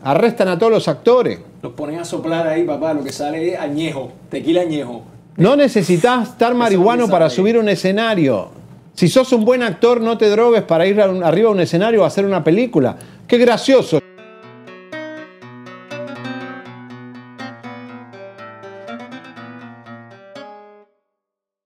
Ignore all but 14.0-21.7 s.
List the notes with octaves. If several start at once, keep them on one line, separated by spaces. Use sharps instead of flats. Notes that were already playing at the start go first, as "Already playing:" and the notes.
Already playing: F#3
A3
B2
F#3
B2 D#4
F#3
B2
F#3
B2 D4
C#4
B2
C4
F#3
B2
B2
B2
A#2 C4
A#2 B3
A#2
G3
A2
G3
A2 A#3
B3
E3 C4
C4
A#2 B3
A#2
A#2
G3
G#3 C#4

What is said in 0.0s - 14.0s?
Arrestan a todos los actores. Los ponen a soplar ahí, papá. Lo que sale es añejo. Tequila añejo. No necesitas estar marihuano para subir un escenario. Si sos un buen actor, no te drogues para ir arriba a un escenario o hacer una película. Qué gracioso.